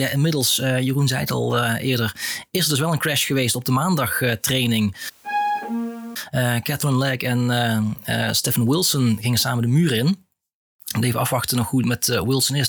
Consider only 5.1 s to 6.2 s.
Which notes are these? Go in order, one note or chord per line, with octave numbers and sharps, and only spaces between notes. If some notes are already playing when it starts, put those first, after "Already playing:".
G#5
A#3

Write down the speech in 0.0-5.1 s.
Ja, inmiddels, Jeroen zei het al eerder, is er dus wel een crash geweest op de maandag training.